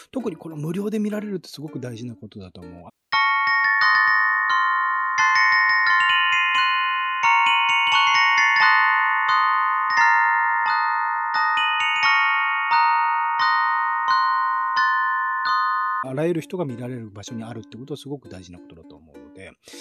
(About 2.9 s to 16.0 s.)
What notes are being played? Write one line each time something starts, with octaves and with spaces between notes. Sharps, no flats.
A5 C#6 F6 A#6 C#7
A#6
A6
C6 D#6 F#6 A#6
A6
A#6
C6 F6
A5 C6 F#6 A6 C7
A#6 C#7
A#6
A#6
C6 F6 A6
F7
D#7 F#7
C7 D#7
C6 F#6 D#7 F#7
A#5 C#6 F6 C#7 F7
D#7 F#7
C#7 F7
F#7
A5 C#6 F#6 C#7 F7
C7
A#6 C#7
A6 C7
A6
A5 C6 D#6 F#6 A#6
C6 D#6 F#6
A#6
A#5 F6 A6 C7
A5 D#6 F#6
A5 D#6 F#6 A#6
D#7 F#7
C#7 F7
D#7
A5 C#6 F6 A#6 C#7
A#5 D#6 F#6
C6 D#6 F#6 A#6
C6 F#6
C6 F#6 A6
C6 D#6 F#6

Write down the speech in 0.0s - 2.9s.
特にこの無料で見られるってすごく大事なことだと思う。